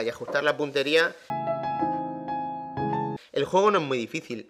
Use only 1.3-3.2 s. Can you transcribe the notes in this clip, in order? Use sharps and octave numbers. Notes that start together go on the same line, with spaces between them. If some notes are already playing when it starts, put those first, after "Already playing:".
Already playing: C#3 E3 A3 E5 G#5
E5
G#5
E3 C4 D#4 G#5
G#5
C#3 E3 G#3 G#5
A5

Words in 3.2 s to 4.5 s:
el juego no es muy difícil.